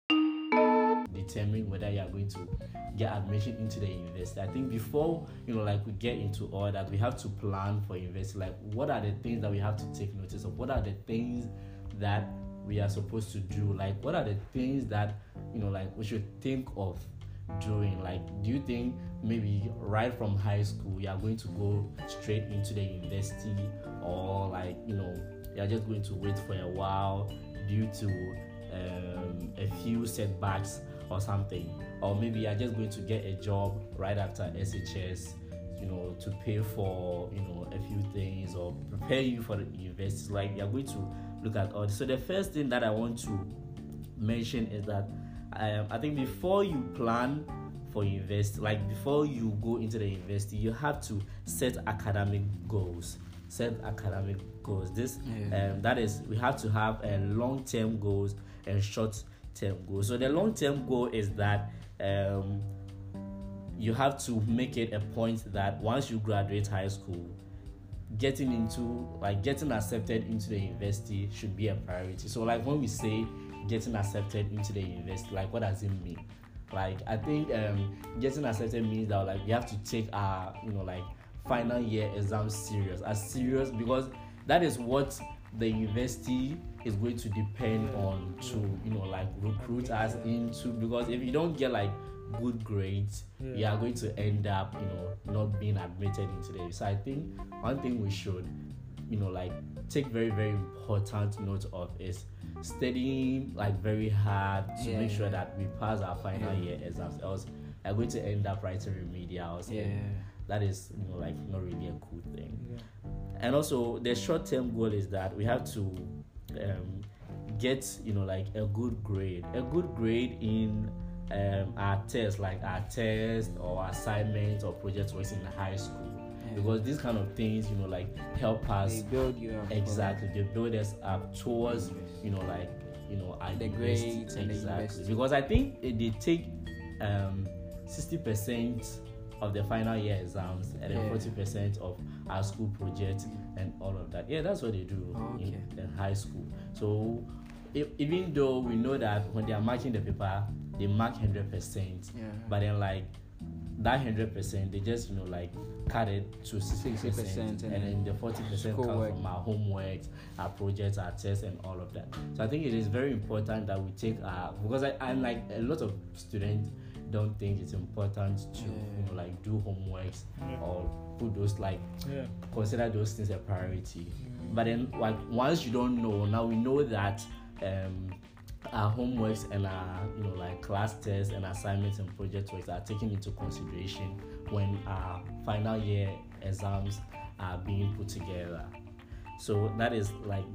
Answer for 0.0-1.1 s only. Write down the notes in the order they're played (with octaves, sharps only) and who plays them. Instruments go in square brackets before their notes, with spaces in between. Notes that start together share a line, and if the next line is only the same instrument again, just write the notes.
[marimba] D#4
[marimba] B3 D#5 [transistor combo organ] A4